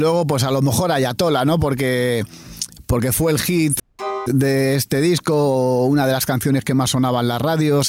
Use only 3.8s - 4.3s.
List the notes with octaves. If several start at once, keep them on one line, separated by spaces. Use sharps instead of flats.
G4 B4 D#5 C6